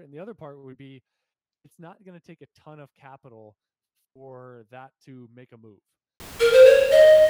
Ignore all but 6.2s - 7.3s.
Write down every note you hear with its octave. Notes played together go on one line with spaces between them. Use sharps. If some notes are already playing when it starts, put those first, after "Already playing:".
A#4
C5
C#5
D#5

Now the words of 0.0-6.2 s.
And the other part would be it's not going to take a ton of capital for that to make a move.